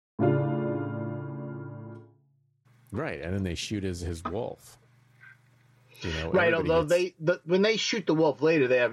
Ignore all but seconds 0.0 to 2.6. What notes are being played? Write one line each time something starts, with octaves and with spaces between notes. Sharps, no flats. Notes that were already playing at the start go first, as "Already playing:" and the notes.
A2 C#3 D4 F4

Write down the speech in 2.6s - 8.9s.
right, and then they shoot his his wolf. You know, right, although gets- they the, when they shoot the wolf later, they have